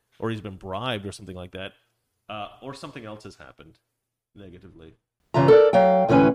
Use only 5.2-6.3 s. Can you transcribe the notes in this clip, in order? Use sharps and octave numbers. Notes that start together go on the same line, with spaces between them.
G2 C#3 E3 F4 E5 A#5
A4 A#4 D5
F#3 F5 G5
D2 A2 E3 C#4 B4 G#5